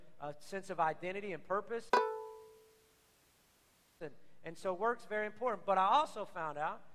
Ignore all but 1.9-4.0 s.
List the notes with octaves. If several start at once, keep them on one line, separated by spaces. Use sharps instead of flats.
A4 B4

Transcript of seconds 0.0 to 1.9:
a sense of identity and purpose.